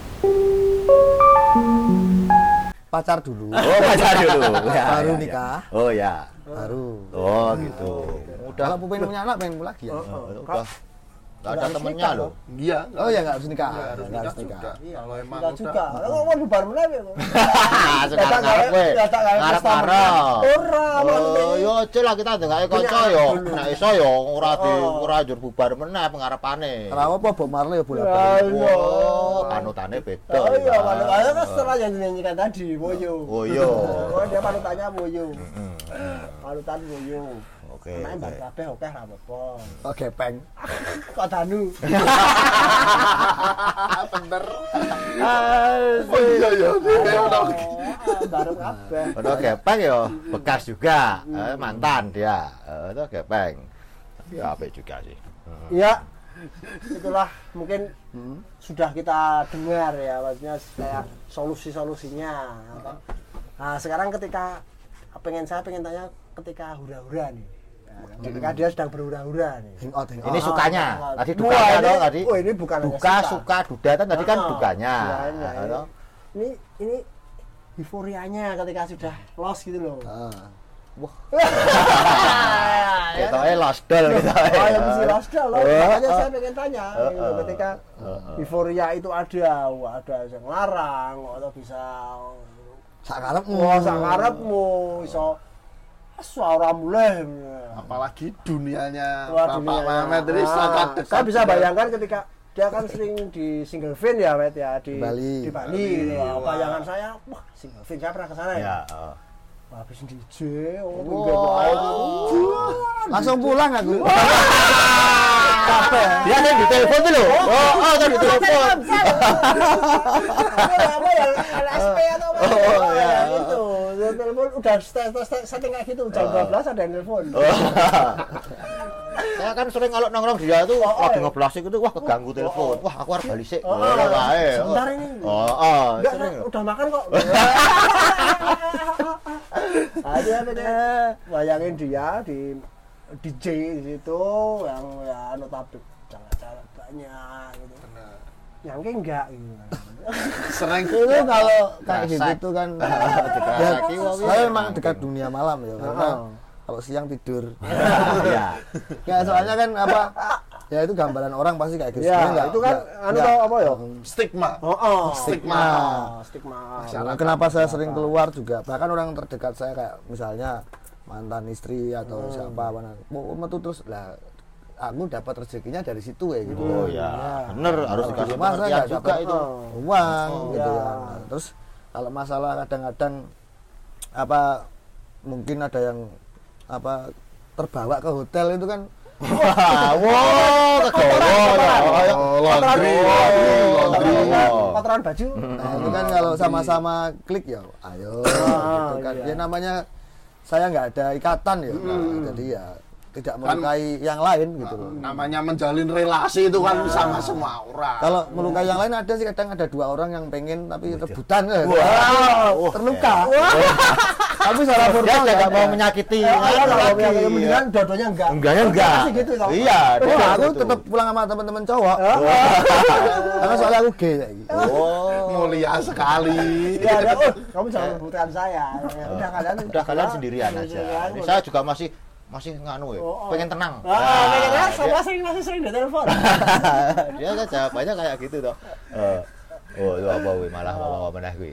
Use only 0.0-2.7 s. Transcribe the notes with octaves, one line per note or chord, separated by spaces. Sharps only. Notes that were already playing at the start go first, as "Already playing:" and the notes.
G4
C#5
D6
A5
A#3
F#3
G#5